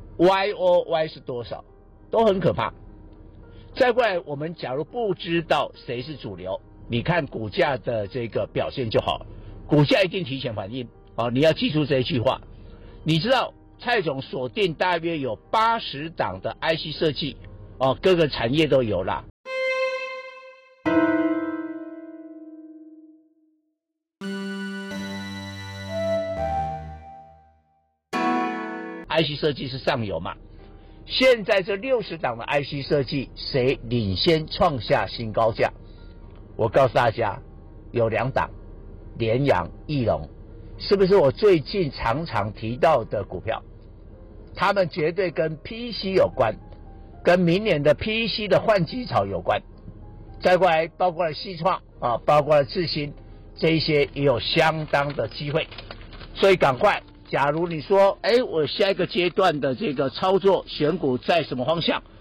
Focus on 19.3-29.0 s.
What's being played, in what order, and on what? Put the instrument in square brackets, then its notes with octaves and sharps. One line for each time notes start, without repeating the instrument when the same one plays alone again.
[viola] C5
[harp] D#4 E4 B4 C5
[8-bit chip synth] G3 F#6
G2 D4 B6
[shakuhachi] E5
[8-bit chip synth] D#2 [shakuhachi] G5
[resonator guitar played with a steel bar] F#3 A3 B3 E4 B4